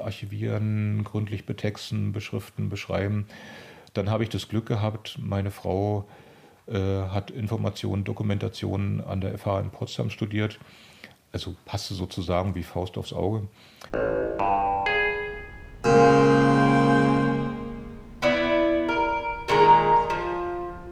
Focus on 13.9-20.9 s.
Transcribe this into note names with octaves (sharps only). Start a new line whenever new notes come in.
A1
G2
G#4
A#2 C#3 G#3 A#3 C5 G5
B3 E4 D5
A#4
A#2 D#3 G#3 A#5
F3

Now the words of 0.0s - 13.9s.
Archivieren, gründlich betexten, beschriften, beschreiben. Dann habe ich das Glück gehabt, meine Frau äh, hat Informationen, Dokumentationen an der FH in Potsdam studiert. Also passte sozusagen wie Faust aufs Auge.